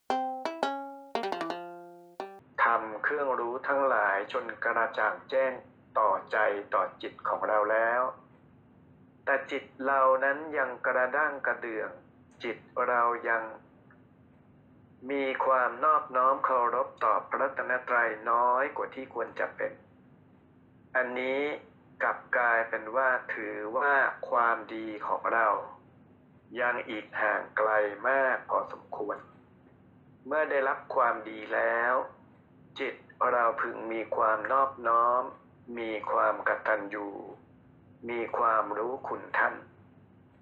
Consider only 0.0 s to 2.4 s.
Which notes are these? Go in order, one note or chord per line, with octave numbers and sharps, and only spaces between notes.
C4
E4
C#4
A#3
G3
F3
E3
F3
G3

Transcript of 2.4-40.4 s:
ธรรมเครื่องรู้ทั้งหลายจนกระจ่างแจ้งต่อใจต่อจิตของเราแล้วแต่จิตเรานั้นยังกระด้างกระเดื่องจิตเรายังมีความนอบน้อมเคารพต่อพระรัตนตรัยน้อยกว่าที่ควรจะเป็นอันนี้กลับกลายเป็นว่าถือว่าความดีของเรายังอีกห่างไกลมากพอสมควรเมื่อได้รับความดีแล้วจิตเราพึงมีความนอบน้อมมีความกตัญญูมีความรู้คุณท่าน